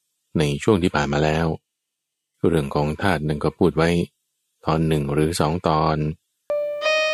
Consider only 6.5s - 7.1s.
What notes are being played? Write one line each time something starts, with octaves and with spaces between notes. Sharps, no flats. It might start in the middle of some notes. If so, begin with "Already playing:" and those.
Already playing: D5
D#5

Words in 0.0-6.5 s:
ในช่วงที่ผ่านมาแล้วเรื่องของธาตุนั้นก็พูดไว้ตอนหนึ่งหรือสองตอน